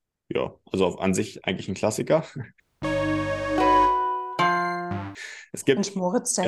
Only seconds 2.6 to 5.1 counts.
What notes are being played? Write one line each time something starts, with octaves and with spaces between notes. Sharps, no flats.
G1 D#4 C#5
F#4 B4
F3 C7
G2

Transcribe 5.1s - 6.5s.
Es gibt. Und Moritz, da ja.